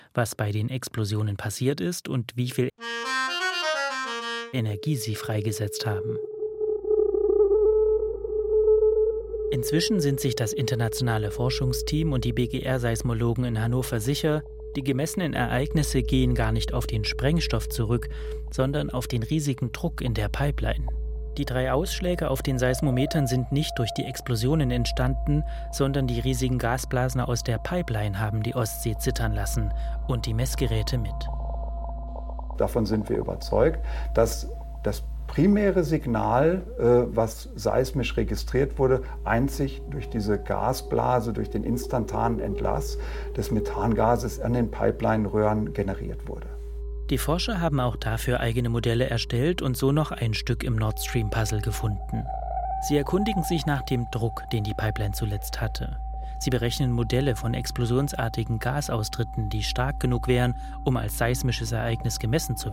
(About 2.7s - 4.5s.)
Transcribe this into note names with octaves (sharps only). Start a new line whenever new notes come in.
A#3
C4
F4
F#4
F4
D#4
C#4
C4
A#3
A#3